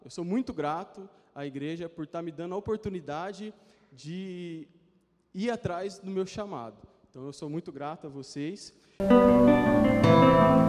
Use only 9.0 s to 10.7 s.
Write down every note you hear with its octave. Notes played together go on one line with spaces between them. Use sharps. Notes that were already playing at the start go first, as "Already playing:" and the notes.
Already playing: G3
B3
B2
D4
A2
C4
C3 E3
C4
A2